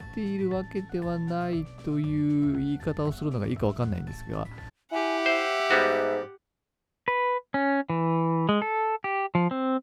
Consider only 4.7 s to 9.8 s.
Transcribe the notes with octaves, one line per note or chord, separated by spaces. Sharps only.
E4 G4 F#5 G#5
C5 E5
G#2 G3 B3 F#4
B4
C#4
E3
G#3
A4
G4
F3
C4